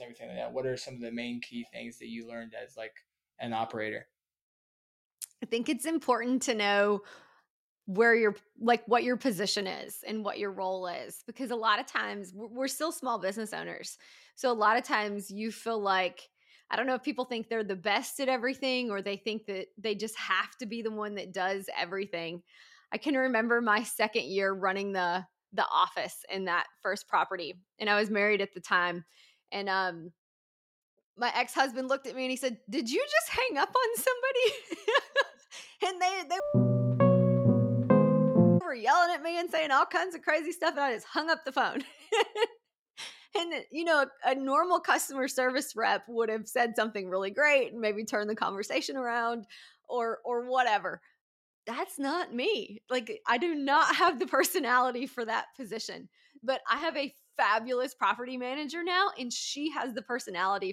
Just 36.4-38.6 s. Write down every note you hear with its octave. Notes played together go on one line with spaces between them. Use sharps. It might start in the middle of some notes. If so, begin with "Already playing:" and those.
Already playing: D5
B2 G3 B3
B2 F#3 B3 C#5
A#2 G3 B3
D#3 G#3 B3 C5
A#2 F3 A3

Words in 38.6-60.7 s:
were yelling at me and saying all kinds of crazy stuff and i just hung up the phone. And you know a, normal customer service rep would have said something really great and maybe turn the conversation around or or whatever. That's not me. Like i do not have the personality for that position. But i have a fabulous property manager now and she has the personality